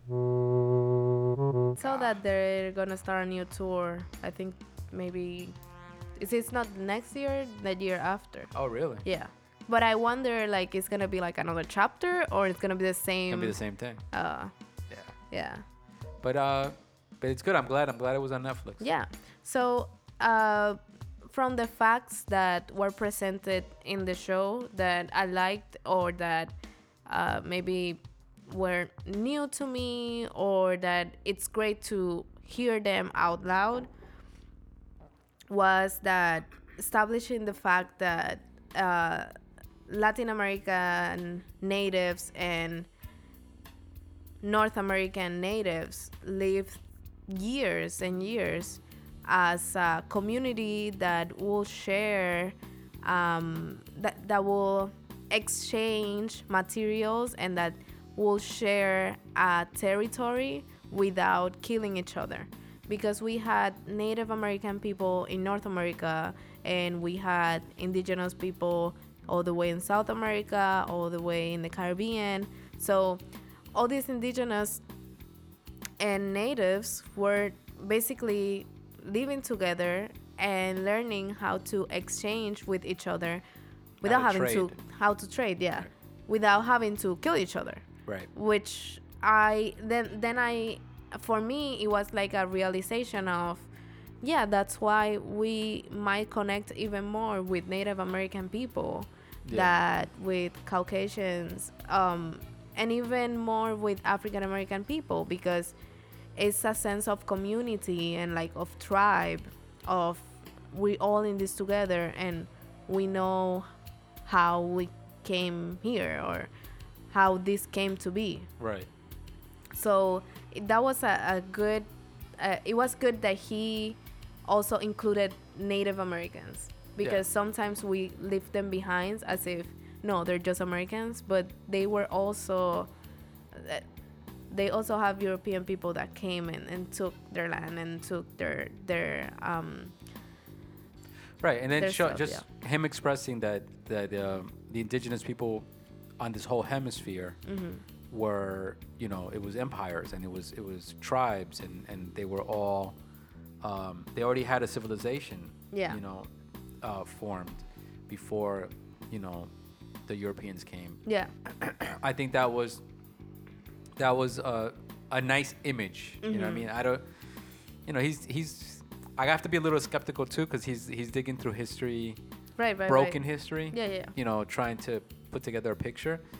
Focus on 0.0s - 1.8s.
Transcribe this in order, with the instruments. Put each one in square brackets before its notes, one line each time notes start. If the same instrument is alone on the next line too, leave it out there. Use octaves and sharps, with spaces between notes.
[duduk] B2
C#3
B2